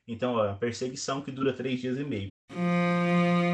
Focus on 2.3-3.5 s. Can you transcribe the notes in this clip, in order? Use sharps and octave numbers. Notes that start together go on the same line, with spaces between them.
F3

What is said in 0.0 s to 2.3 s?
Então, a perseguição que dura três dias e meio.